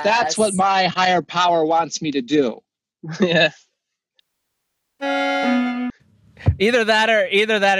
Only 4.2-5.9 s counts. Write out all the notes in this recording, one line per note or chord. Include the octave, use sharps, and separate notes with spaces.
C#4 F5 F#5
B3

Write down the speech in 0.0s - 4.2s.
that's what my higher power wants me to do. yeah.